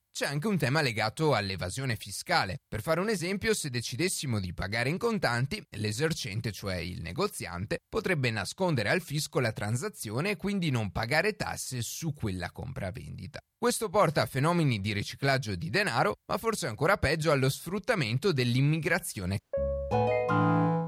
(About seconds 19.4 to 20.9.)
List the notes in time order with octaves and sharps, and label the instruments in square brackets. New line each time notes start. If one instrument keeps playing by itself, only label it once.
[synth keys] C#2 C#5
[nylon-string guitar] E2 A3 G#5 [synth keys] A2 [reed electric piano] A4 B4 F#5
[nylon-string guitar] D#5 [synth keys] C7 D#7
[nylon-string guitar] A2 G#3 D4 [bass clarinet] E3 [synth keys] C6 D#6 F6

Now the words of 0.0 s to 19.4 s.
C'è anche un tema legato all'evasione fiscale. Per fare un esempio, se decidessimo di pagare in contanti, l'esercente, cioè il negoziante, potrebbe nascondere al fisco la transazione e quindi non pagare tasse su quella compravendita. Questo porta a fenomeni di riciclaggio di denaro, ma forse ancora peggio allo sfruttamento dell'immigrazione